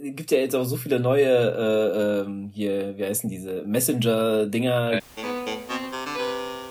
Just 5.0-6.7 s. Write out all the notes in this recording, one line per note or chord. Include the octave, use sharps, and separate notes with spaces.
A2
G#2 B3
A2
B2 C4
C3
D3
C3 B4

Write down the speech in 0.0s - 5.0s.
gibt ja jetzt auch so viele neue, äh, ähm, hier, wie heißen diese Messenger-Dinger, ja,